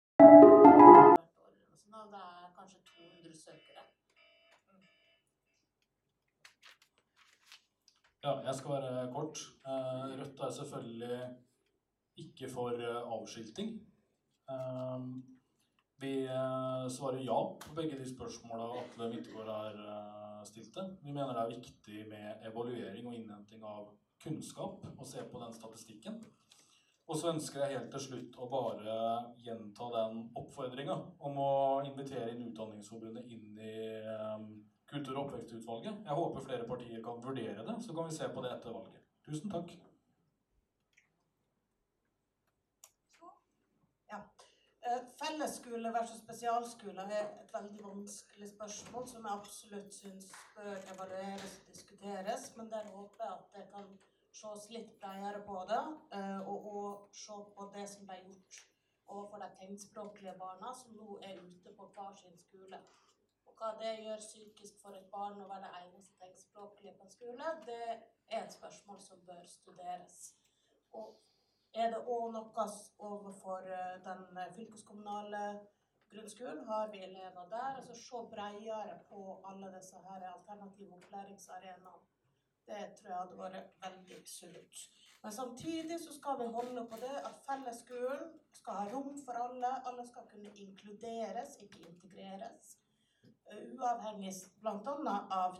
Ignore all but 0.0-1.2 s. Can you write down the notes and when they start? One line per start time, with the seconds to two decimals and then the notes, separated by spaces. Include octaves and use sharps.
0.19 D4 E5 G#5
0.42 F4 G#4
0.64 D4 F5 A5
0.79 G#5 B5
0.87 F4 G#4
0.94 F5 A5